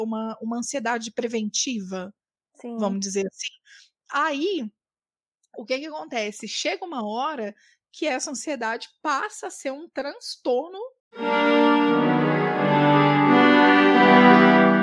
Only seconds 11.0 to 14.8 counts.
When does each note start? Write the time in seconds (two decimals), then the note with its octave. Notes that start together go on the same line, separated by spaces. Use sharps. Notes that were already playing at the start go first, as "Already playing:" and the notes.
11.17 G3 A#3 D4 A#4
11.86 D#3 F#3 B3
12.21 G#4
12.55 D3 G3 B3 D4
12.90 G#4
13.25 G3 B3 D4 F#4
13.59 G4
13.94 E3 G3 B3
14.29 G4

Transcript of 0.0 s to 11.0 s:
Uma, uma ansiedade preventiva, Sim. vamos dizer assim. Aí, o que que acontece? Chega uma hora que essa ansiedade passa a ser um transtorno